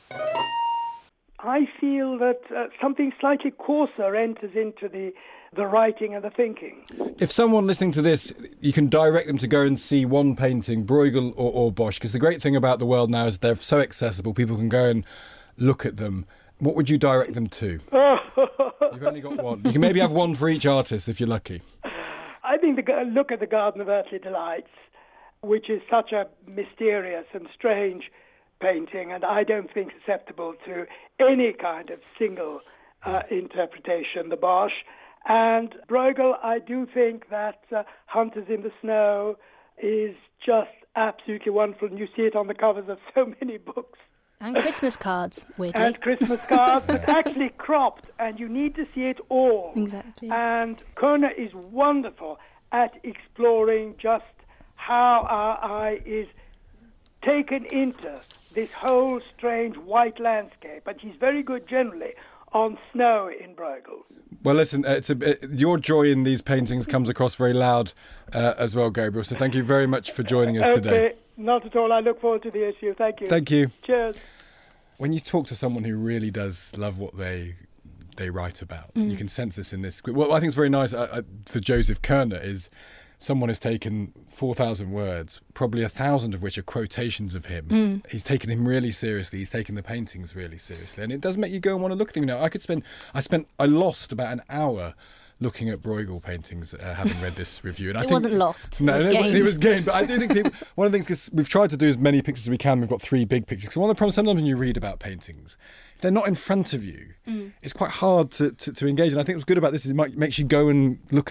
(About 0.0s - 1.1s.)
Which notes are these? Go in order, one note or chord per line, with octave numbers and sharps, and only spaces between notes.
F#5
D#5
E5
A#5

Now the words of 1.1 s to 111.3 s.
I feel that uh, something slightly coarser enters into the, the writing and the thinking. If someone listening to this, you can direct them to go and see one painting, Bruegel or, or Bosch, because the great thing about the world now is they're so accessible. People can go and look at them. What would you direct them to? You've only got one. You can maybe have one for each artist if you're lucky. I think the, look at the Garden of Earthly Delights, which is such a mysterious and strange painting, and I don't think susceptible to any kind of single uh, interpretation. The Bosch and Bruegel, I do think that uh, Hunters in the Snow is just absolutely wonderful, and you see it on the covers of so many books. And Christmas cards, weirdly. and Christmas cards, but actually cropped, and you need to see it all. Exactly. And Koerner is wonderful at exploring just how our eye is taken into this whole strange white landscape, and he's very good generally on snow in Bruegel. Well, listen, uh, it's a, uh, your joy in these paintings comes across very loud uh, as well, Gabriel. So thank you very much for joining us okay, today. not at all. I look forward to the issue. Thank you. Thank you. Cheers. When you talk to someone who really does love what they they write about, Mm. you can sense this in this. What I think is very nice uh, uh, for Joseph Koerner is someone has taken 4,000 words, probably a thousand of which are quotations of him. Mm. He's taken him really seriously. He's taken the paintings really seriously. And it does make you go and want to look at them. You know, I could spend, I spent, I lost about an hour looking at Bruegel paintings, uh, having read this review. And I It think, wasn't lost. It No, was no, gained. it was gained. But I do think people, one of the things, because we've tried to do as many pictures as we can, we've got three big pictures. So one of the problems, sometimes when you read about paintings, if they're not in front of you, Mm. it's quite hard to, to, to engage. And I think what's good about this is it might, makes you go and look